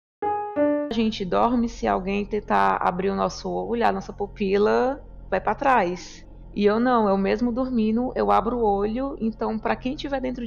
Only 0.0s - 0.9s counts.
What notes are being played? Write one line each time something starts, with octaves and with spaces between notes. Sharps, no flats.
G#4
D4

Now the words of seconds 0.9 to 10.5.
gente dorme, se alguém tentar abrir o nosso olho, a nossa pupila vai para trás. E eu não, eu mesmo dormindo, eu abro o olho, então para quem estiver dentro